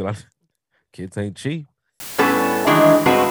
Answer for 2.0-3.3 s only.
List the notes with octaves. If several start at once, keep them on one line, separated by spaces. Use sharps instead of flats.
A2 G3 B3 C#4 A4 B4
D#3 E3 F#3 G#3 A3 D4
G2 G#3 C4 F#4 B4 A5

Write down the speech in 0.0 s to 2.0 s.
And I, kids ain't cheap.